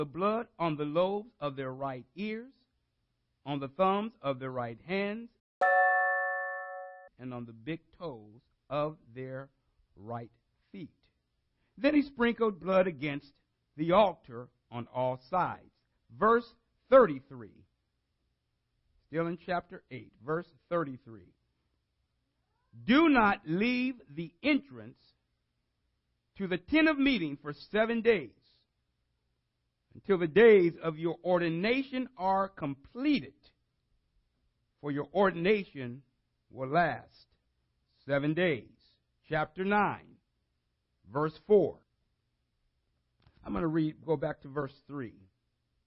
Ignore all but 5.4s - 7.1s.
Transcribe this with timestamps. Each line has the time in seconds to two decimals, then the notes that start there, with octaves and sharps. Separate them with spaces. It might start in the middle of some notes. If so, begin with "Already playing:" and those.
5.61 C#5 F#5 E6 A6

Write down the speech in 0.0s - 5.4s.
the blood on the lobes of their right ears, on the thumbs of their right hands,